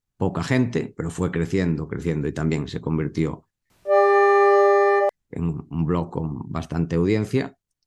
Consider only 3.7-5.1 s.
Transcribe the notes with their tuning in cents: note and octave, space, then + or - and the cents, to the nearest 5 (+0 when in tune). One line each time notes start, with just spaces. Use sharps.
G4 +40 D5 +20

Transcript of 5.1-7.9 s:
en un blog con bastante audiencia